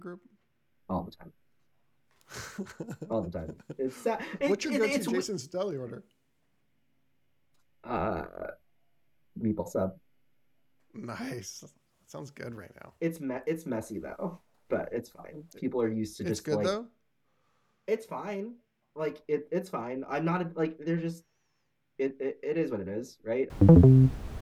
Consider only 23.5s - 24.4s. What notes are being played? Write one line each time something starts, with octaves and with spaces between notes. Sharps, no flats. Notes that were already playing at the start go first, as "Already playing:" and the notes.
G2
E3
F2
C3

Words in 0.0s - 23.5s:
group? all the time. All the time. It's sad. It- What's your it- go-to Jason's Deli order? uh meatball sub. Nice. Sounds good right now. It's me- it's messy though, but it's fine. People are used to just. It's just good like though. it's fine. Like it it's fine. I'm not like they're just it, it it is what it is, right?